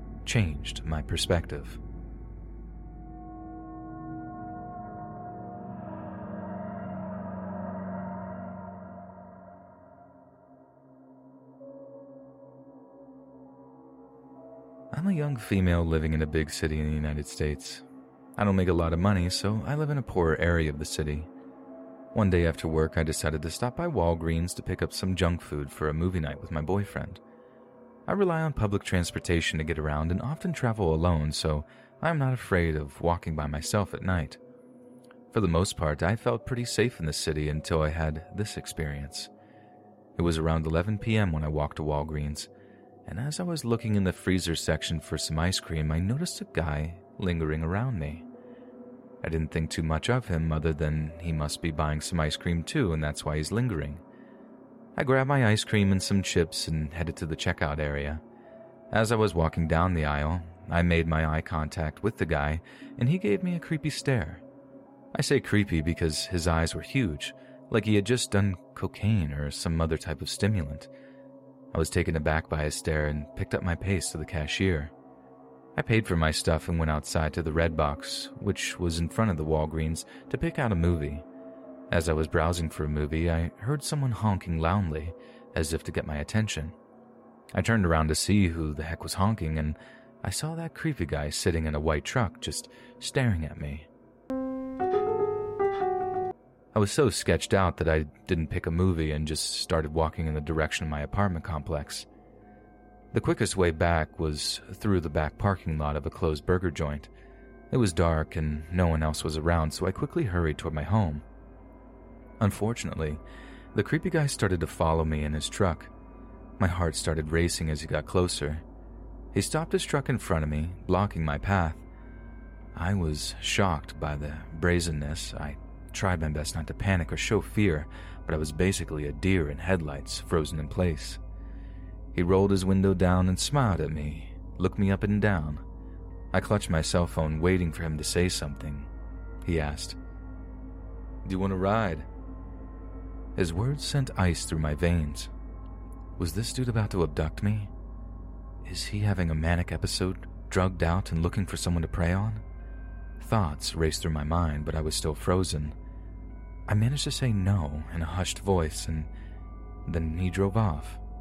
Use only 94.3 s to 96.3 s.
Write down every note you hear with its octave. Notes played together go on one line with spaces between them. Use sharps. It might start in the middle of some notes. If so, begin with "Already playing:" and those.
Already playing: C4
F#4
G#4
A4
G#4
G4
F#4
F#4
F#4